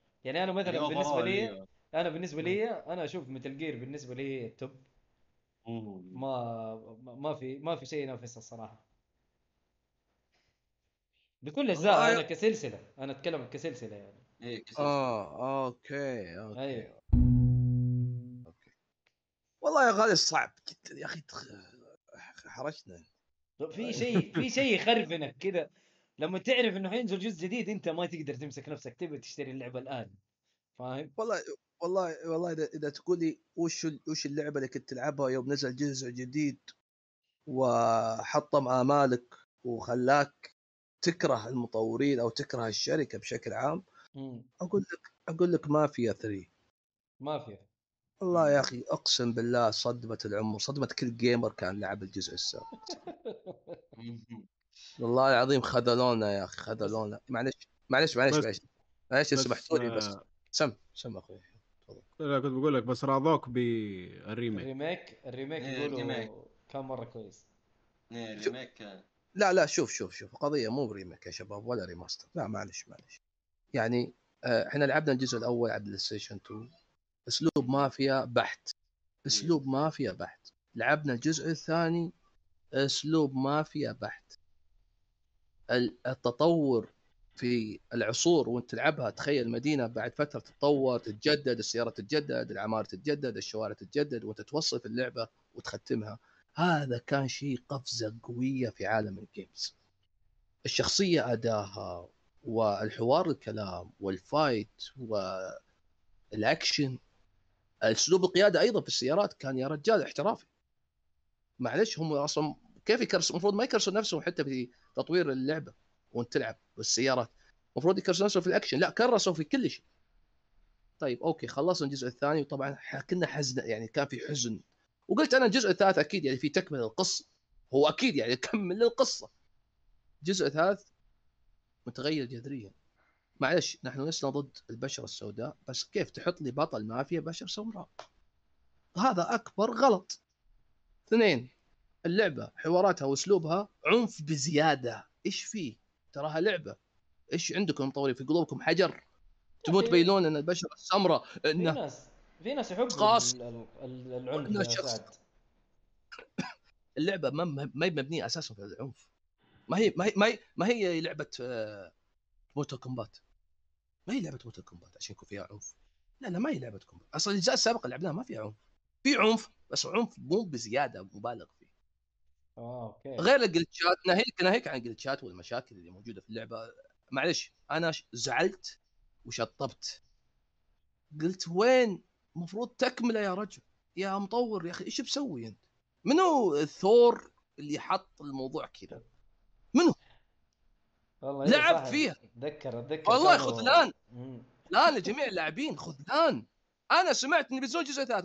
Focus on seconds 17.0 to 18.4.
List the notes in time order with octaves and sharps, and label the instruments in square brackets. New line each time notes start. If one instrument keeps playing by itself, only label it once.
[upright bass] B2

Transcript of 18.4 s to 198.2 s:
okay. والله يا غالي صعب جدا يا أخي. تخ... حرجنا طب في شيء في شيء يخربنك كذا لما تعرف إنه حينزل جزء جديد أنت ما تقدر تمسك نفسك تبي تشتري اللعبة الآن. فاهم؟ والله والله والله إذا إذا تقول لي وش وش اللعبة اللي كنت تلعبها يوم نزل جزء جديد وحطم آمالك وخلاك تكره المطورين أو تكره الشركة بشكل عام مم. أقول لك أقول لك مافيا 3 ما في. والله يا أخي أقسم بالله صدمة العمر صدمة كل gamer كان لعب الجزء السابق. والله العظيم خذلونا يا أخي خذلونا. معلش معلش معلش معلش. معلش سمحتوا لي بس. آه، سم سم أخوي. لا كنت بقول لك بس راضوك بال remake. ال remake ال remake إيه، يقولوا ال remake. كان مرة كويس. إيه، remake كان- لا لا شوف شوف شوف قضية مو remake يا شباب ولا remaster. لا معلش معلش. يعني آه، إحنا لعبنا الجزء الأول على PlayStation 2 أسلوب مافيا بحت. أسلوب مافيا بحت. لعبنا الجزء الثاني أسلوب مافيا بحت. ال- التطور في العصور وانت تلعبها تخيل مدينة بعد فترة تتطور تتجدد السيارات تتجدد العمارة تتجدد الشوارع تتجدد وانت توصل في اللعبة وتختمها. هذا كان شيء قفزة قوية في عالم ال games الشخصية أداها والحوار الكلام وال fight وال action اسلوب القيادة أيضا في السيارات كان يا رجال احترافي. معلش هم أصلا كيف يكرسوا المفروض ما يكرسوا نفسهم حتى في تطوير اللعبة وانت تلعب بالسيارات. المفروض يكرسوا نفسهم في الأكشن. لا كرسوا في كل شيء. طيب أوكي خلصنا الجزء الثاني وطبعا كنا حزن يعني كان في حزن وقلت أنا الجزء الثالث أكيد يعني في تكملة القصة هو أكيد يعني كمل القصة الجزء الثالث متغير جذريا. معلش نحن لسنا ضد البشرة السوداء بس كيف تحط لي بطل مافيا بشر سمراء هذا أكبر غلط. اثنين اللعبة حواراتها وأسلوبها عنف بزيادة. إيش فيه؟ تراها لعبة. إيش عندكم مطورين في قلوبكم؟ حجر. تبون. تبينون إن البشرة السمراء انه في ناس يحبوا العنف يا اللعبة ما ما هي مبنية أساسا في العنف. ما هي ما هي ما هي, ما هي لعبة آه، Mortal Kombat ما هي لعبة Mortal Kombat عشان يكون فيها عنف. لا لا ما هي لعبة Kombat أصلا الاجزاء السابقه اللي لعبناها ما فيها عنف. في عنف بس عنف مو بزيادة مبالغ فيه. آه أوكي. غير الجلتشات ناهيك ناهيك عن الجلتشات والمشاكل اللي موجودة في اللعبة. معلش أنا زعلت وشطبت. قلت وين المفروض تكمله يا رجل. يا مطور يا أخي إيش بسوي أنت؟ منو الثور اللي حط الموضوع كذا؟ والله إيه لعب صح. فيها. اتذكر اتذكر والله خذلان. خذلان لجميع اللاعبين خذلان أنا سمعت ان بينزلون جزء ثالث.